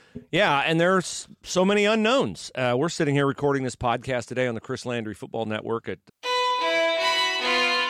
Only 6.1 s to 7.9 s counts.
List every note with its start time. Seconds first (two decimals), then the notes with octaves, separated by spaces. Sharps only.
6.23 B4
6.60 E4
6.98 F#4 B5
7.41 B3 F4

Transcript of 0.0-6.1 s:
Yeah, and there's so many unknowns. Uh, we're sitting here recording this podcast today on the Chris Landry Football Network at